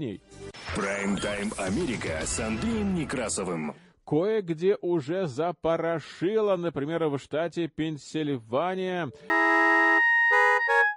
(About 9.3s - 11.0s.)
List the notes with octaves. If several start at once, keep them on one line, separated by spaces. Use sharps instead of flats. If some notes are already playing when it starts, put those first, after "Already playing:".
Already playing: E4 G#4 A#5
G#4 B4
A#5
A#4 C#5 G#5